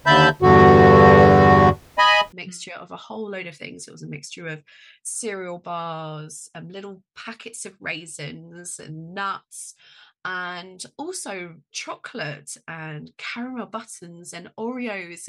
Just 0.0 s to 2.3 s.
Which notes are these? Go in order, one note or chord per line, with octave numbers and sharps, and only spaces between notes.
D#2 D3 E5 A5 B5 G6
E2 G2 D3 F#4
D#5 G#5 B5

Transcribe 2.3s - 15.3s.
mixture of a whole load of things. It was a mixture of cereal bars, and little packets of raisins and nuts, and also chocolate and caramel buttons and Oreos.